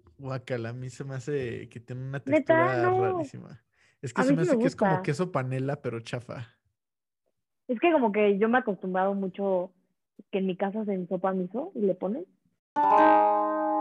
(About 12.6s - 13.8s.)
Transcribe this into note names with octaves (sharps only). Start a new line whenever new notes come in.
D4
G3
G#3
D#4